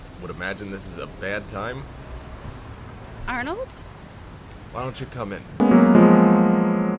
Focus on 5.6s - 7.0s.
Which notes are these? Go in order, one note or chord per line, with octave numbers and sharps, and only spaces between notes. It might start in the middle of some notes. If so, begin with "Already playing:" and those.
Already playing: G#3 A#3 B3 C#4
F#3 A#3
F3 G#3